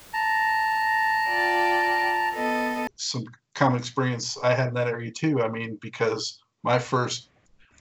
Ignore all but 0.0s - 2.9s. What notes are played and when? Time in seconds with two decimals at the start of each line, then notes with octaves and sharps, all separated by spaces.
0.13 A5 A#5
1.28 F4 D5 G5
2.33 B3 A4 D#5